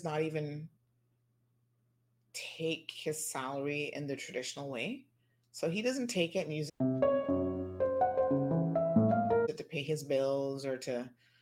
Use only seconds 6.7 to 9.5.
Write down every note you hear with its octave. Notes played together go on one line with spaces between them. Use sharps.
C3
C#5
F#2
C5
F#5
C5
C#3
E3
E5
A2
F5
A#4